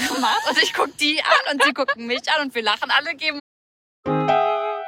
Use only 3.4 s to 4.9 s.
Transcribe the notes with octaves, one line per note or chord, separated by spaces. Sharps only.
D#3 C4 G#4 D#6 E6
E5 F#5 G5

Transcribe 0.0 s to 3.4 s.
gemacht. Und ich guck die an und sie gucken mich an und wir lachen alle, geben